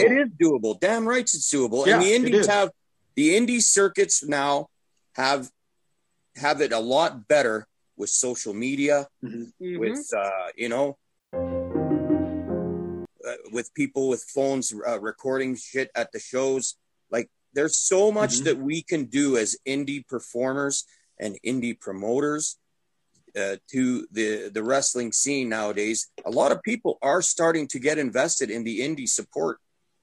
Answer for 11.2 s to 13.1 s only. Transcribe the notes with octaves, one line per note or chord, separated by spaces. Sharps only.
F2 C5
C5
C3 D#3 A#4
D#4
F2 D#4
F3 G#3